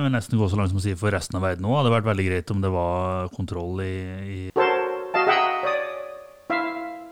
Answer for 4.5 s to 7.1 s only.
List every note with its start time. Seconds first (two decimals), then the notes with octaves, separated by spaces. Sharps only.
4.56 F#4 A4 A#4 C5 C#5 A5
5.14 F#4 D#5 F5 A5
5.27 G#4 E5 F#5 G5 A#5 E6
5.63 C#5 D5 D#6
6.50 E4 E5 F5